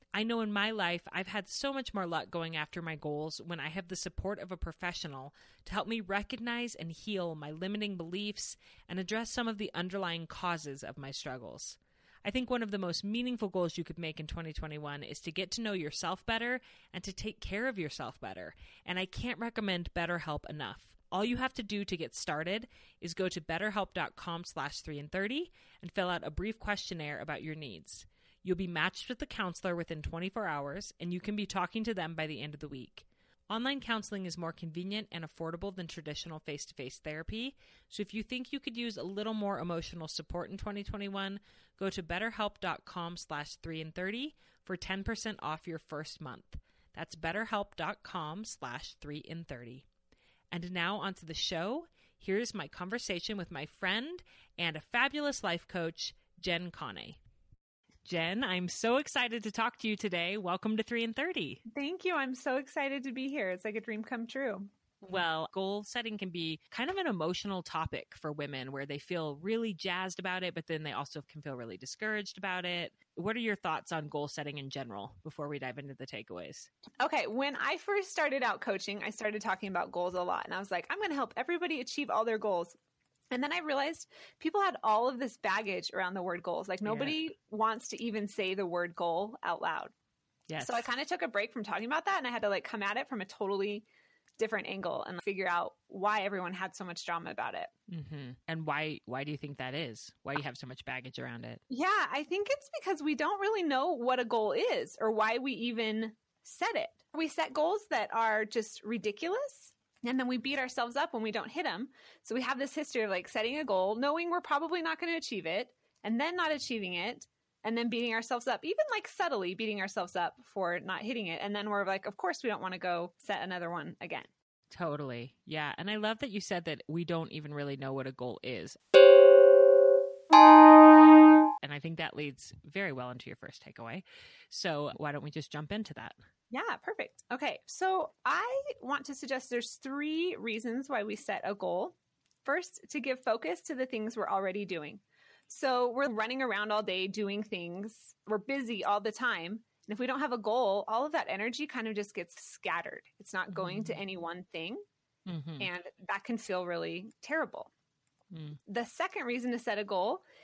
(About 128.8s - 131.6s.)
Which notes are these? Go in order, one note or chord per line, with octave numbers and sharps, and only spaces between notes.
G4 C5 C#5
D#4 G#5 A5 C6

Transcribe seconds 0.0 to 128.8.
I know in my life I've had so much more luck going after my goals when I have the support of a professional to help me recognize and heal my limiting beliefs and address some of the underlying causes of my struggles. I think one of the most meaningful goals you could make in 2021 is to get to know yourself better and to take care of yourself better. And I can't recommend BetterHelp enough. All you have to do to get started is go to betterhelp.com slash 3 in 30 and fill out a brief questionnaire about your needs. You'll be matched with a counselor within 24 hours, and you can be talking to them by the end of the week. Online counseling is more convenient and affordable than traditional face to face therapy. So if you think you could use a little more emotional support in 2021, go to betterhelp.com slash 3 in 30 for 10% off your first month. That's betterhelp.com slash 3 in 30. And now onto the show. Here's my conversation with my friend and a fabulous life coach, Jen Kane. Jen, I'm so excited to talk to you today. Welcome to 3 in 30. Thank you. I'm so excited to be here. It's like a dream come true. Well, goal setting can be kind of an emotional topic for women where they feel really jazzed about it, but then they also can feel really discouraged about it. What are your thoughts on goal setting in general before we dive into the takeaways? Okay, when I first started out coaching, I started talking about goals a lot. And I was like, I'm going to help everybody achieve all their goals. And then I realized people had all of this baggage around the word goals. Like nobody yeah. wants to even say the word goal out loud. Yes. So I kind of took a break from talking about that and I had to like come at it from a totally different angle and figure out why everyone had so much drama about it. Mm-hmm. And why why do you think that is? Why do you have so much baggage around it? Yeah, I think it's because we don't really know what a goal is or why we even set it. We set goals that are just ridiculous and then we beat ourselves up when we don't hit them. So we have this history of like setting a goal, knowing we're probably not going to achieve it, and then not achieving it, and then beating ourselves up, even like subtly beating ourselves up for not hitting it. And then we're like, of course, we don't want to go set another one again. Totally. Yeah. And I love that you said that we don't even really know what a goal is.